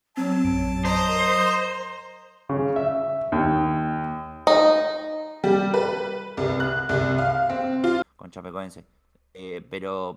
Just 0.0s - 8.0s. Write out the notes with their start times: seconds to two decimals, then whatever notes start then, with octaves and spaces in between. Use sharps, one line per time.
0.17 F#3 C4 A5
0.44 A#1 F#2 D7
0.85 C5 D#5 A#5 D#6
1.09 A#4
2.49 C#3
2.76 E5
3.32 D#2
4.47 D#4
5.44 G3
5.74 B4
6.37 C2
6.60 F#6
6.89 C2
7.18 F5
7.49 C4
7.84 F4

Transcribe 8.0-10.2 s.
con Chapecoense. Eh, pero,